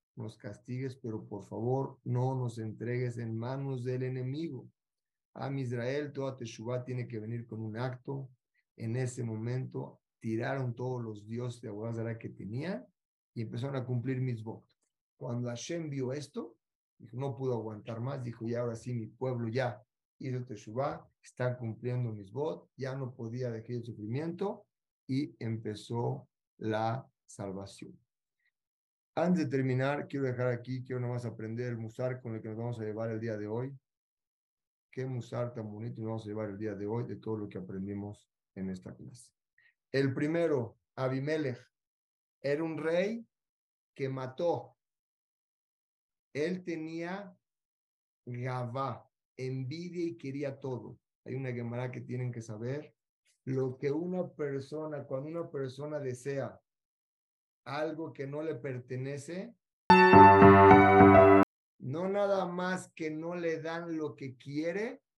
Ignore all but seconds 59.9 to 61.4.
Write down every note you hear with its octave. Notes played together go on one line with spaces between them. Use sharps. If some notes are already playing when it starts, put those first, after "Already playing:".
Already playing: F#3 A5
G2
G2
G2 F#5
G2
E5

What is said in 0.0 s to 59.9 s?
nos castigues, pero por favor no nos entregues en manos del enemigo. A Israel, toda Teshuvah tiene que venir con un acto. En ese momento tiraron todos los dioses de Abodazara que tenían y empezaron a cumplir mis votos. Cuando Hashem vio esto, no pudo aguantar más, dijo, y ahora sí mi pueblo ya hizo Teshuvah, está cumpliendo mis votos, ya no podía dejar el sufrimiento y empezó la salvación. Antes de terminar, quiero dejar aquí, quiero nomás aprender el musar con el que nos vamos a llevar el día de hoy. Qué musar tan bonito nos vamos a llevar el día de hoy de todo lo que aprendimos en esta clase. El primero, Abimelech, era un rey que mató. Él tenía gavá, envidia y quería todo. Hay una Gemara que tienen que saber. Lo que una persona, cuando una persona desea algo que no le pertenece,